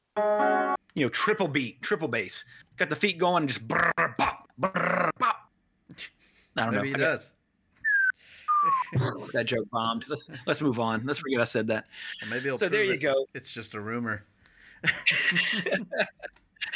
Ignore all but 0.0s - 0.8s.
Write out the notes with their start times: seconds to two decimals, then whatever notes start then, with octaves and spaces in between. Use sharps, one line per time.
0.16 G#3
0.39 C#4 F#4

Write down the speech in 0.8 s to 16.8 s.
you know, triple beat, triple bass. Got the feet going and just brrr, bop, brrr, bop. I don't Maybe he know. I got- does. That joke bombed. Let's let's move on. Let's forget I said that. Or maybe So there you go. It's just a rumor.